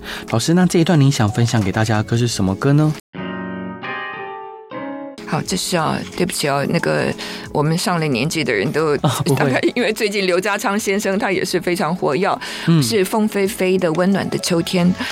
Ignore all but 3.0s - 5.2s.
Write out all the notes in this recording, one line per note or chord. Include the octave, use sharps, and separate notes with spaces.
F#2 A#2 D#4
G4 G#4 C5 D5 D#5 G#5
G4 A4
C#4 D#4 C5